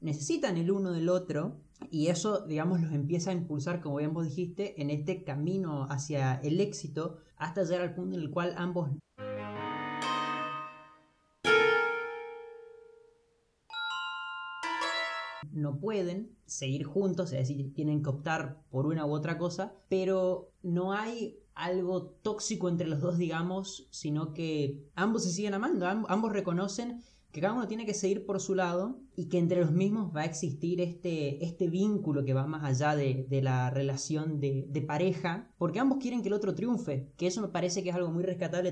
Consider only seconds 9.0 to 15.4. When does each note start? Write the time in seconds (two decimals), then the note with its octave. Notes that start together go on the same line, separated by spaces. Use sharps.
9.18 G#2 C4
9.36 G#3
9.55 D3 B3 D#4 F#5
10.02 C5 D#5
11.44 A4 A#4 G5 G#5
13.70 A5 F6
13.90 C6 E6 F7
14.63 E4 A#5 A6 D7
14.81 C#5 E5